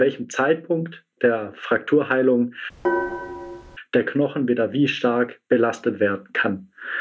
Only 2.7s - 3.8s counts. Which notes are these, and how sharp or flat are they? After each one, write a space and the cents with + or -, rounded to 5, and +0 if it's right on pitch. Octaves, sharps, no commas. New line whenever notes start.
C#4 +0 F4 +0 C#5 -15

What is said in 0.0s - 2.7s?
welchem Zeitpunkt der Frakturheilung